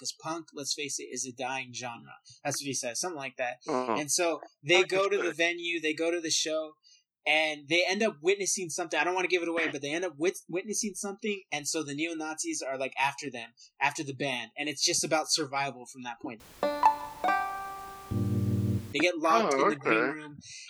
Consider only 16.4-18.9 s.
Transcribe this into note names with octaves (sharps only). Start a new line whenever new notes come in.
D4
A5 B5
G4 F#5
G2 A#2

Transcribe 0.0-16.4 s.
Because punk, let's face it, is a dying genre. That's what he says, something like that. Oh. And so they go to the venue, they go to the show, and they end up witnessing something. I don't want to give it away, but they end up wit- witnessing something, and so the neo Nazis are like after them, after the band, and it's just about survival from that point.